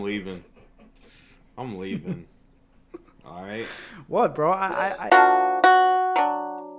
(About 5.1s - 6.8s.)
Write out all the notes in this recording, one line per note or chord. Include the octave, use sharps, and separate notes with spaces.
F3 A#3 D4 F#4
F#4
F#3 D4